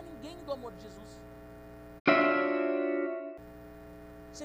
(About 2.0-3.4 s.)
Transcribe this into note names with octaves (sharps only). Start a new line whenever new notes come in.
D4 F4 F#4 C#5 D5 E5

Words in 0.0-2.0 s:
ninguém do amor de Jesus.